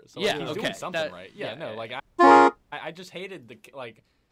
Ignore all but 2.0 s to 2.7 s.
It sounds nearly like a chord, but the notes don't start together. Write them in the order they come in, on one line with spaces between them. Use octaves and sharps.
F4 C#4 A#4 G#4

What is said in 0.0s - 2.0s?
So Yeah, like, he was okay, doing something that- right. Yeah, yeah, no, yeah, like yeah.